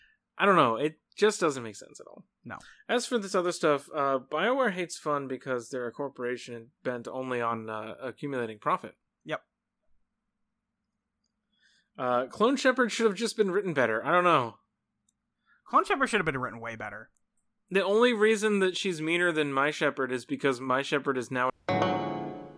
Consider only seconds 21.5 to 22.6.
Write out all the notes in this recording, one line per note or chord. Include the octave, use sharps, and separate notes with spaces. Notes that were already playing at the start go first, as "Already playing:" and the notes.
D3 F3 F#3 G#3 B3 E4
F#3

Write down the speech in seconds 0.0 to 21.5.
I don't know, it just doesn't make sense at all. No. As for this other stuff, uh, Bioware hates fun because they're a corporation bent only on uh, accumulating profit. Yep. Uh, Clone Shepard should have just been written better. I don't know. Clone Shepard should have been written way better. The only reason that she's meaner than My Shepard is because My Shepard is now